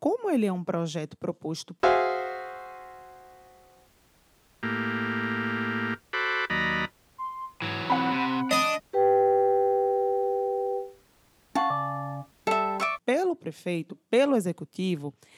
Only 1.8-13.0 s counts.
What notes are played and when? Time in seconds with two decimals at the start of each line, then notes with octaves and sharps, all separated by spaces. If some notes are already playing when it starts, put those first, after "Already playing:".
1.83 F#4 G#4 C5 E5 F5 G#5
4.63 A2 A#3 G4
6.13 F#4 A4 C5 B5 D6
6.50 D#2 F#3 D5 D#5 A#5 B5
7.18 C6
7.62 G#2 E3 F#3
7.90 C4 F#5 B5
8.12 C3
8.51 D4 D#5
8.93 G4 B4 G5
11.55 C#4 F5 F#5 A5
11.70 C#3 D5
12.47 G3 A4 E5
12.80 D5 E5 C#6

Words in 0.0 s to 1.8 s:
como ele é um projeto proposto